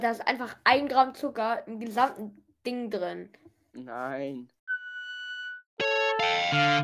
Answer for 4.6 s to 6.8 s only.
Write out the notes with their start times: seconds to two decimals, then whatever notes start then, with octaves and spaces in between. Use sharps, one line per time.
4.70 F#6
5.81 A4 C#5
6.20 F5 G5
6.52 D3 F5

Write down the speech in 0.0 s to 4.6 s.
da ist einfach ein Gramm Zucker im gesamten Ding drin. Nein.